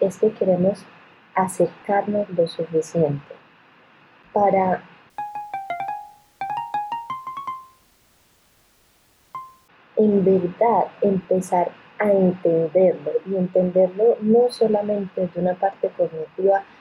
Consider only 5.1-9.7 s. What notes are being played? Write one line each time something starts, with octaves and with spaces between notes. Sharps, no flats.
G#5
G#5
G5
F5
G5
G#5
G5
G#5
A#5
G#5
A#5
C6
C6
C#6
C6
C6